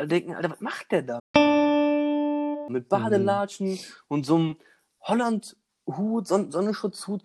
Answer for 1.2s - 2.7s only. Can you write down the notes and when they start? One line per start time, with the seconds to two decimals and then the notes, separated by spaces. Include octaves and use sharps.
1.36 D4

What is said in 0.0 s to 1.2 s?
alle denken, Alter, was macht der da?